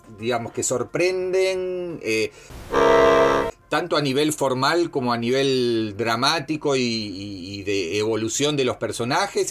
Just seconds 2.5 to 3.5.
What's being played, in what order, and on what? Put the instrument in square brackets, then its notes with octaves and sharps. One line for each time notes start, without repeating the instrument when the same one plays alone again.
[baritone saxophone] C#2 [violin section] A#4 C5 E5